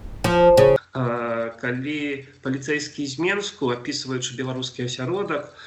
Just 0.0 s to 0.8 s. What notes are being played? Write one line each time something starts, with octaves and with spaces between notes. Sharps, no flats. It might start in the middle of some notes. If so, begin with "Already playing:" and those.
F3
C#3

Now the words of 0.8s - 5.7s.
Калі паліцэйскі з менску апісваючы беларускі асяродак